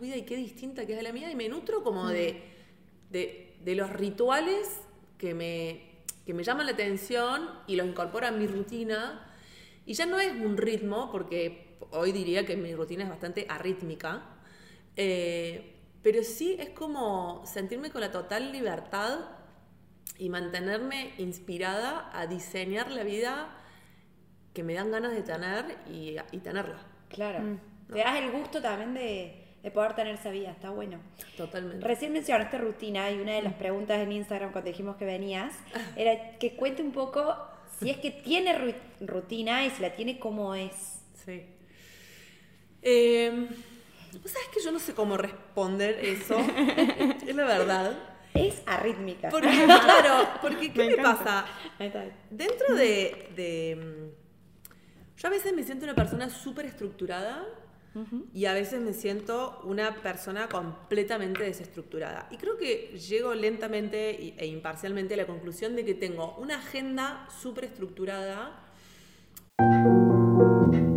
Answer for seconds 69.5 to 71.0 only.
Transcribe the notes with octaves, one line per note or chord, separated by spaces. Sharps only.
A#2 G5
F#3 A#3
A#2
F#3 A#3
E2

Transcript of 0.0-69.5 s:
vida y qué distinta que es a la mía, y me nutro como de, de, de los rituales que me, que me llaman la atención y los incorporo a mi rutina. Y ya no es un ritmo, porque hoy diría que mi rutina es bastante arrítmica, eh, pero sí es como sentirme con la total libertad y mantenerme inspirada a diseñar la vida que me dan ganas de tener y, y tenerla. Claro. Mm. Te das el gusto también de, de poder tener esa vida, está bueno. Totalmente. Recién mencionaste rutina y una de las preguntas en Instagram cuando dijimos que venías era que cuente un poco si es que tiene ru- rutina y si la tiene, cómo es. Sí. Eh, Vos sabés que yo no sé cómo responder eso. es la verdad. Es arrítmica. Porque, claro, porque ¿qué Me me, pasa? Ahí está. Dentro de, de, Yo a veces me siento una persona súper estructurada y a veces me siento una persona completamente desestructurada. Y creo que llego lentamente e imparcialmente a la conclusión de que tengo una agenda súper estructurada